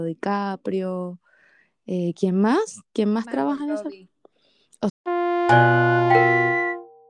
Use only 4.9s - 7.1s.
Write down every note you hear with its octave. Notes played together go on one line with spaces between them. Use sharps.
F4
B2 D5 G#5 F#6
A#4 G5 B6